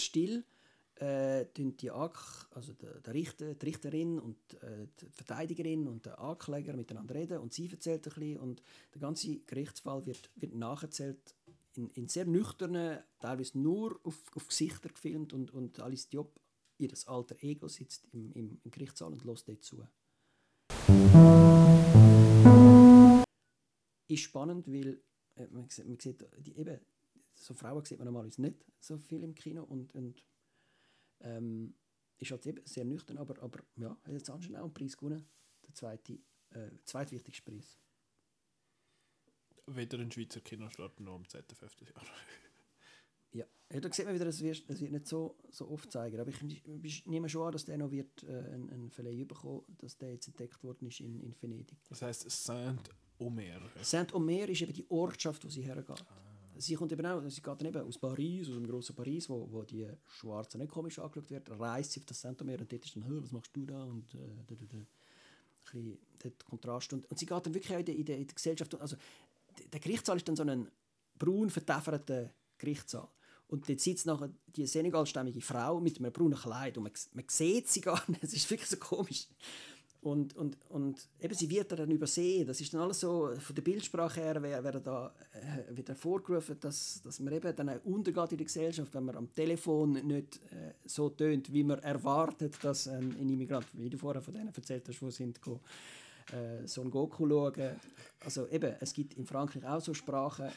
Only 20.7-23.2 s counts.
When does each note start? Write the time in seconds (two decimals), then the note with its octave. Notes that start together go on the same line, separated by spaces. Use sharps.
20.89 G2
21.14 E3
21.94 A2
22.45 B3